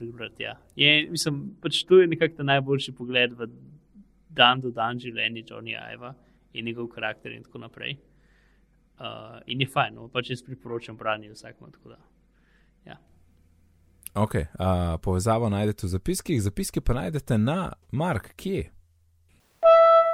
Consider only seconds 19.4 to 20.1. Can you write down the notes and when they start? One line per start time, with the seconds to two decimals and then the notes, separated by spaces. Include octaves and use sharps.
19.64 E5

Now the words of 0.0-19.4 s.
prebrati. Ja. Je, mislim, pač to je nekako najboljši pogled v dan do dan življenje Johnnyja Iva in njegov karakter in tako naprej. Uh, in je fajn, no, pač jaz priporočam branje vsakmu. tako da. Ok, uh, povezavo najdete v zapiskih, zapiske pa najdete na Mark, kje?